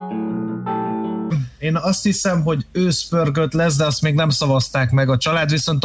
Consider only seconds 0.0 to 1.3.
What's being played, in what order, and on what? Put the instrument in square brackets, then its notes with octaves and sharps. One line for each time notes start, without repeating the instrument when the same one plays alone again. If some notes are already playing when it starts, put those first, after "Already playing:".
Already playing: [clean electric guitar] F#3 F#4 G#4
A2
B1
B1
A2 G4 A4
A2
F#3